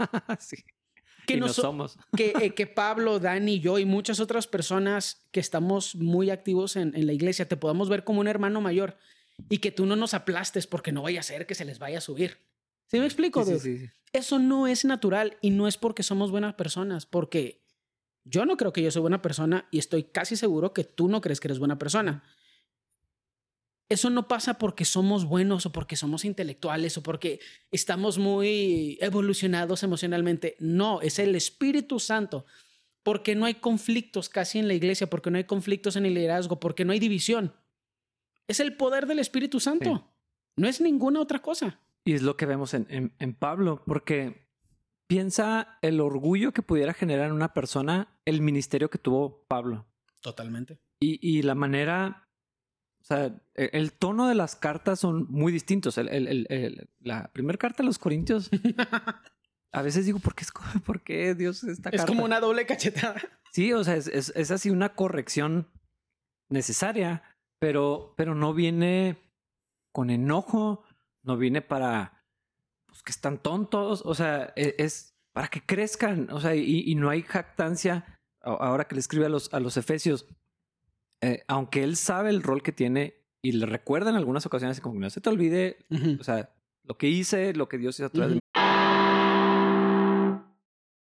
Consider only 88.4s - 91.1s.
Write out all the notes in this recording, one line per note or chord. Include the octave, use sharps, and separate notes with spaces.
G3 E4 G#4 A4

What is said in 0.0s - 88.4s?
sí. Que y no no so- somos. que, eh, que Pablo, Dani, yo y muchas otras personas que estamos muy activos en, en la iglesia te podamos ver como un hermano mayor y que tú no nos aplastes porque no vaya a ser que se les vaya a subir. ¿Sí me explico? Sí. Eso no es natural y no es porque somos buenas personas, porque yo no creo que yo soy buena persona y estoy casi seguro que tú no crees que eres buena persona. Eso no pasa porque somos buenos o porque somos intelectuales o porque estamos muy evolucionados emocionalmente. No, es el Espíritu Santo. Porque no hay conflictos casi en la iglesia, porque no hay conflictos en el liderazgo, porque no hay división. Es el poder del Espíritu Santo. Sí. No es ninguna otra cosa. Y es lo que vemos en, en- en Pablo, porque piensa el orgullo que pudiera generar en una persona el ministerio que tuvo Pablo. Totalmente. Y, y la manera, o sea, e- el, tono de las cartas son muy distintos. El- el- el- el- la primera carta a los Corintios, a veces digo, ¿por qué, es, por qué Dios esta Es carta? como una doble cachetada. Sí, o sea, es, es- es así una corrección necesaria, pero, pero no viene con enojo, no viene para pues, que están tontos, o sea, e- es, para que crezcan, o sea, y, y no hay jactancia. Ahora que le escribe a los, a los efesios, eh, aunque él sabe el rol que tiene y le recuerda en algunas ocasiones, como no se te olvide o sea, lo que hice, lo que Dios hizo a través Ujú.